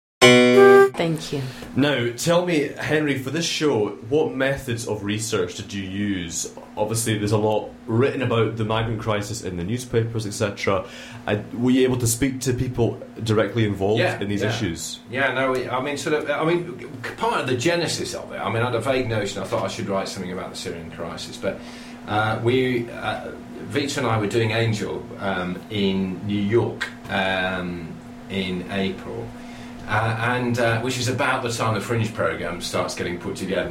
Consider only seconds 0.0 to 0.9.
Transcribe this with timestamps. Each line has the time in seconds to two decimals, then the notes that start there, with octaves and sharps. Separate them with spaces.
0.22 B2 F#5 C6
0.54 G4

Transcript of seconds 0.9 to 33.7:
Thank you. Now, tell me, Henry, for this show, what methods of research did you use? Obviously, there's a lot written about the migrant crisis in the newspapers, etc. Uh, were you able to speak to people directly involved in these yeah. issues? Yeah, no, I mean, sort of, I mean, part of the genesis of it. I mean, I had a vague notion. I thought I should write something about the Syrian crisis, but uh, we, uh, and I, were doing Angel um, in New York um, in April. Uh, and uh, which is about the time the Fringe program starts getting put together.